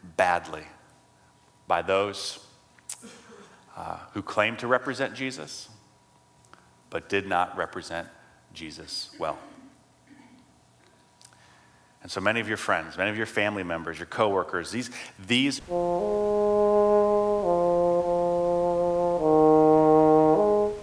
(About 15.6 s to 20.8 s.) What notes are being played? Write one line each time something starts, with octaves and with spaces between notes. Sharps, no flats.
F3
G#3
F3
F3
D#3
G#3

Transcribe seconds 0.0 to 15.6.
badly by those uh, who claimed to represent Jesus, but did not represent Jesus well. And so many of your friends, many of your family members, your coworkers, these, these